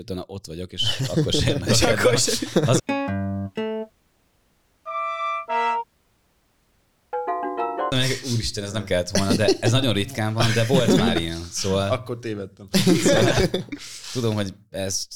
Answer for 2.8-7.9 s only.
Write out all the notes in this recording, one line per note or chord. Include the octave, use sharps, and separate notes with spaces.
C#4
G2
A3
E5 D6
A#3 A#4 E5
B4 G#5
D#4 F#4 A4 F5
D4 F#4
F4 A#4 F5 G#5 A#5 E6
E4 G#4 C5 D5 F#5 C6